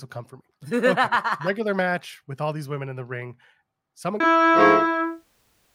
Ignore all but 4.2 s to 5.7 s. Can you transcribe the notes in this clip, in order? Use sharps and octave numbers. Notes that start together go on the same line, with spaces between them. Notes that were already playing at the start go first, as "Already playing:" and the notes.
Already playing: E4
G#2 F3 A3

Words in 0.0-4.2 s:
will come for me. Regular match with all these women in the ring. Someone